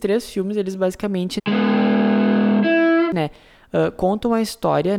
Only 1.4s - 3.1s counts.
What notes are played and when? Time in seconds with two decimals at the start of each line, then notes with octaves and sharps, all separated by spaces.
1.47 G#3 B3
2.64 E4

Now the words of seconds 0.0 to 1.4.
três filmes, eles basicamente,